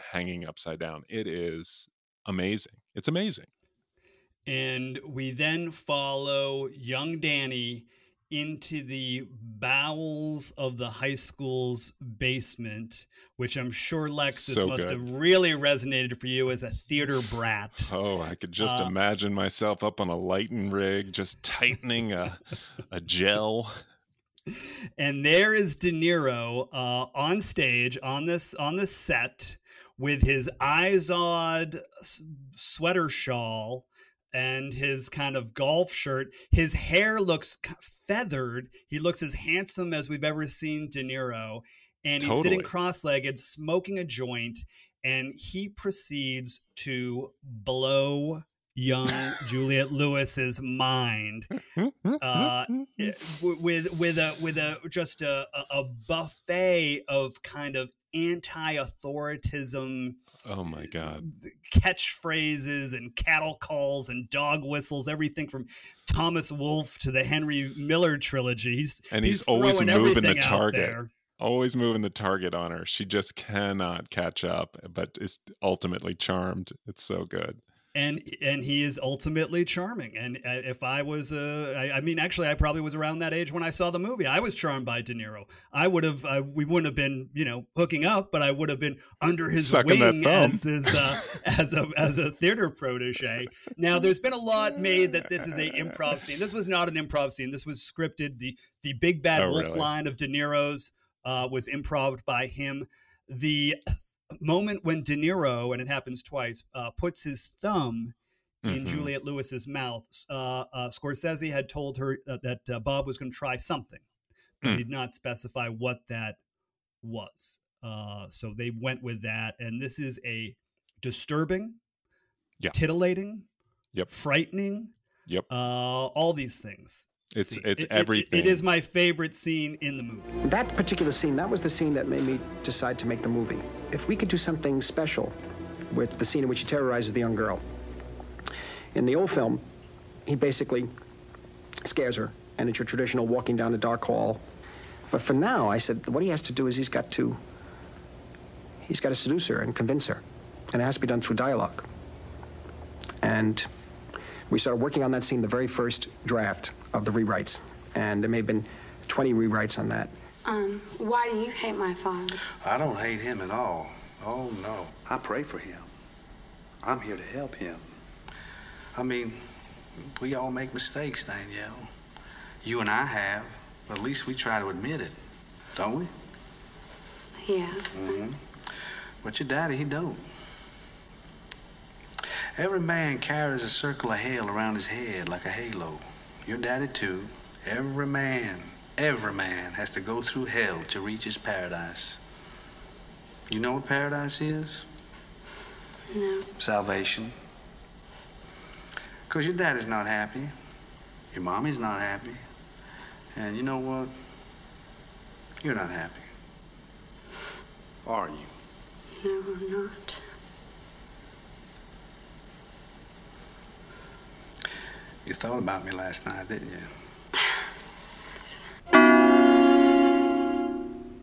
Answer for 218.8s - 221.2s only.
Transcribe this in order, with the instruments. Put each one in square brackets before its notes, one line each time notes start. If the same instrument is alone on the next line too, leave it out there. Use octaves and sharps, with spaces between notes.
[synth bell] B3 D#4 F#4 [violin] C#4 F4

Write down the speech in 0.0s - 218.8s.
hanging upside down. It is amazing. It's amazing. And we then follow young Danny into the bowels of the high school's basement, which I'm sure Lexus So must good. have really resonated for you as a theater brat. Oh, I could just Uh, imagine myself up on a lighting rig, just tightening a a gel. and there is De Niro uh, on stage on this on this set with his Izod s- sweater shawl and his kind of golf shirt. His hair looks feathered. He looks as handsome as we've ever seen De Niro, and he's sitting cross-legged, smoking a joint, and he proceeds to blow young Juliette Lewis's mind uh, with with a with a just a- a buffet of kind of anti-authoritism oh my god. catchphrases and cattle calls and dog whistles, everything from Thomas Wolfe to the Henry Miller trilogies And he's always throwing moving the target. Always moving the target on her. She just cannot catch up, but is ultimately charmed. It's so good. And and he is ultimately charming. And uh, if I was, uh, I, I mean, actually, I probably was around that age when I saw the movie. I was charmed by De Niro. I would have, uh, we wouldn't have been, you know, hooking up, but I would have been under his Sucking wing as his, uh, as a as a theater protege. Now, there's been a lot made that this is a improv scene. This was not an improv scene. This was scripted. The the big bad Oh, wolf really? line of De Niro's uh, was improv by him. The moment when De Niro, and it happens twice, uh, puts his thumb in Mhm. Juliette Lewis's mouth. Uh, uh, Scorsese had told her uh, that uh, Bob was going to try something, but Mm. he did not specify what that was. Uh, so they went with that, and this is a disturbing, Yeah. titillating, Yep. frightening, Yep. uh, all these things. It's scene. it's It- it- everything. it is my favorite scene in the movie. That particular scene, that was the scene that made me decide to make the movie. If we could do something special with the scene in which he terrorizes the young girl. In the old film, he basically scares her, and it's your traditional walking down a dark hall. But for now, I said, what he has to do is he's got to, he's got to seduce her and convince her. And it has to be done through dialogue. And we started working on that scene, the very first draft of the rewrites. And there may have been 20 rewrites on that. Um, why do you hate my father? I don't hate him at all. Oh, no. I pray for him. I'm here to help him. I mean, we all make mistakes, Danielle. You and I have, but at least we try to admit it, don't we? Yeah. Mm-hmm. But your daddy, he don't. Every man carries a circle of hell around his head like a halo. Your daddy, too. Every man, every man has to go through hell to reach his paradise. You know what paradise is? No. Salvation. Because your daddy's not happy. Your mommy's not happy. And you know what? You're not happy. Are you? No, I'm not. You thought about me last night, didn't you?